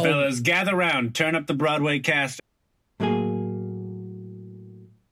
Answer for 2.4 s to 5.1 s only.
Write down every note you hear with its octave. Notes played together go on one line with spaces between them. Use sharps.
A2 F#3 G3 A#3 G#4 G#5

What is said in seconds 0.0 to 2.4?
fellas, gather round, turn up the Broadway cast